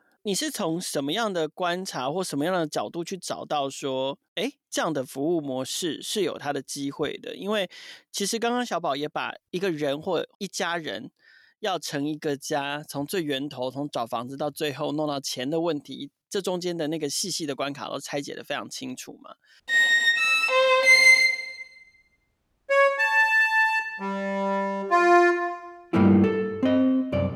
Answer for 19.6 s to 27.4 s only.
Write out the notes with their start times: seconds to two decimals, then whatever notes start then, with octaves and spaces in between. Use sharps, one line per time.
19.70 A#6
20.18 E6
20.51 C5
20.86 C7
22.70 C#5
22.98 A5
24.00 G3
24.91 F4
25.93 G2 G3 A3 A#3 E4 F4
26.24 A4
26.63 C4 D#5
27.12 C2 F#2 D5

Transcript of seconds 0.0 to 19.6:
你是从什么样的观察或什么样的角度去找到说，哎，这样的服务模式是有它的机会的？因为其实刚刚小宝也把一个人或一家人。要成一个家，从最源头，从找房子到最后弄到钱的问题，这中间的那个细细的关卡都拆解得非常清楚嘛。